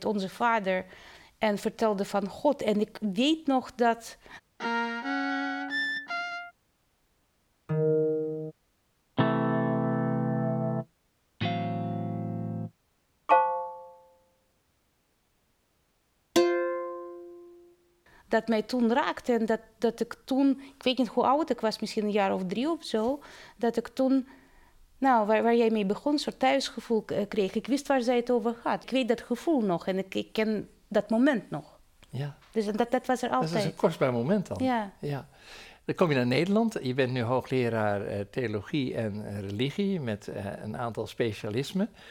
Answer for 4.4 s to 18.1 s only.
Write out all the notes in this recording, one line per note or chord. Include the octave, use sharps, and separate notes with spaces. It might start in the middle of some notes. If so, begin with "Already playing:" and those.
A#3 A#4
C#4 F#5
A6
F5
D#3
C3 E3 A3
A2 E3 F#3 C4 F5
C5 F5 A5 C#6 D6
F4 C5